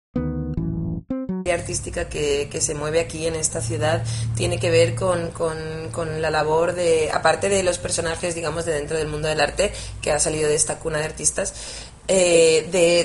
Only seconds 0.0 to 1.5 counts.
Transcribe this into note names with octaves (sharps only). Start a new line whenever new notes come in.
D2 D#3 B3
D#1 A1 F#2 E3
C4
F#3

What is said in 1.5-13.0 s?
y artística que, que se mueve aquí en esta ciudad tiene que ver con, con, con, la labor de, aparte de los personajes, digamos, de dentro del mundo del arte, que ha salido de esta cuna de artistas, eh, de,